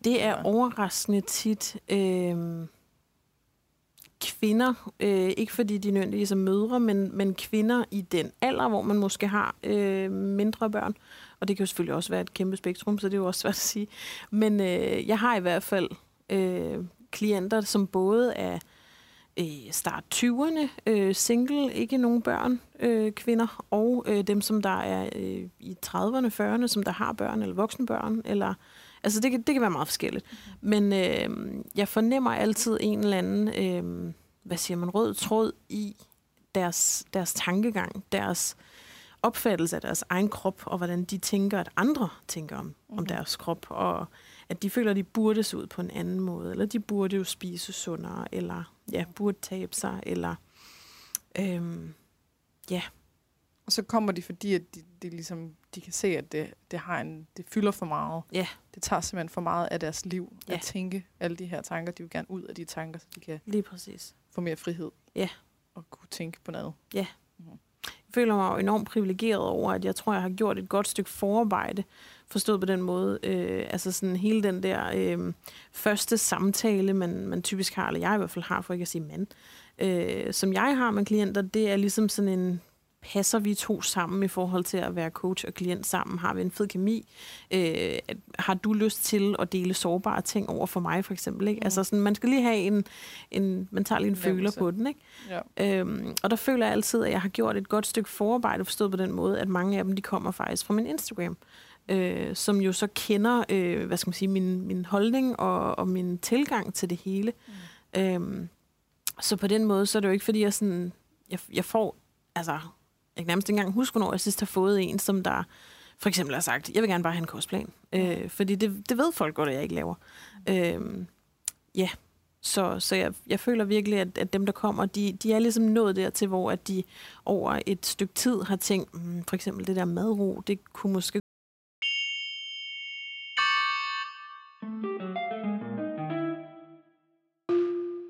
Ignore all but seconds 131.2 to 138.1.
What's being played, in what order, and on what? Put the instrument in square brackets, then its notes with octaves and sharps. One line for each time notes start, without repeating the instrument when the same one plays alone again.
[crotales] C#7 F7 G7
C#6 D6 G6 A6 C#7 F#7
[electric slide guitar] A3
G4
F#3
F5
A3
G#3
A#2
D#4
D#3
E4
[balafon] F4